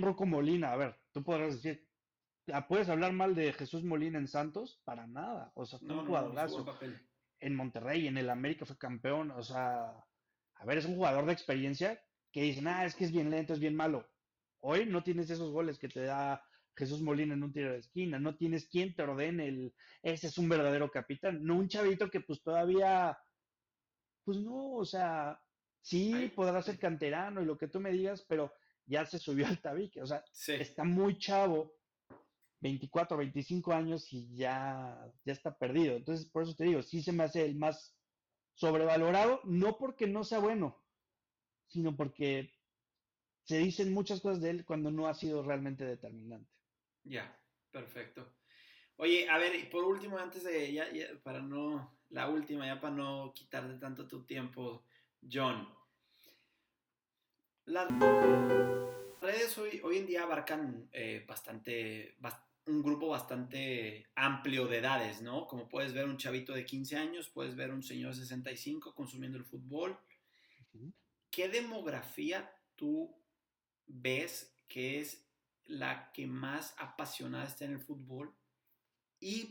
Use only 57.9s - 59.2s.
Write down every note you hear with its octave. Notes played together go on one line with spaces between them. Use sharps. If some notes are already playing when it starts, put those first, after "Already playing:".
Already playing: B2
G#4 C5
B2 G4 B4
G4 B4